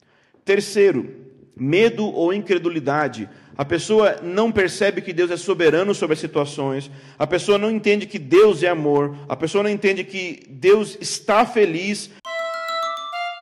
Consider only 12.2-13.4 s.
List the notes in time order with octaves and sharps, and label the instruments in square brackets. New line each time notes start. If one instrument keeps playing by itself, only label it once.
[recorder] E5 [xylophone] C6
[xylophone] E6
F6
E6
D6
D6
[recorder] F5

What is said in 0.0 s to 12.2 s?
Terceiro, medo ou incredulidade. A pessoa não percebe que Deus é soberano sobre as situações, a pessoa não entende que Deus é amor, a pessoa não entende que Deus está feliz.